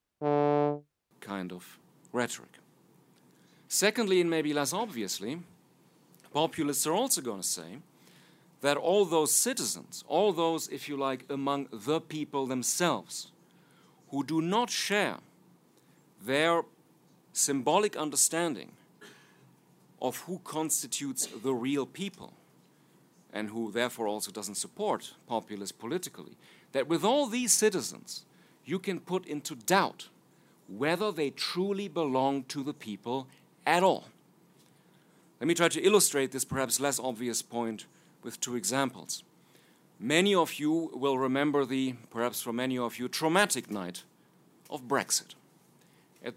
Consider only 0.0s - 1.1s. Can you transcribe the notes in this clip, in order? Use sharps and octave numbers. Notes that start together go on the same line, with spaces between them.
D3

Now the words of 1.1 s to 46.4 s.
kind of rhetoric. Secondly, and maybe less obviously, populists are also going to say that all those citizens, all those, if you like, among the people themselves, who do not share their symbolic understanding of who constitutes the real people and who therefore also doesn't support populists politically, that with all these citizens, you can put into doubt whether they truly belong to the people at all. Let me try to illustrate this perhaps less obvious point with two examples. Many of you will remember the, perhaps for many of you, traumatic night of Brexit, at